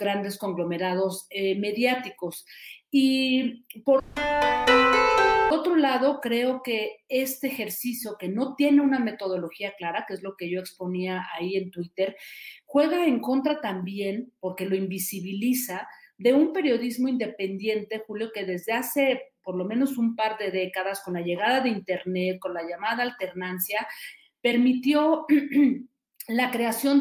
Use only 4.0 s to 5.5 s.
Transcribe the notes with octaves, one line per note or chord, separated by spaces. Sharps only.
D4
B3
C4 B4
A4
G4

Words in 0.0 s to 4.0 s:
grandes conglomerados eh, mediáticos. Y por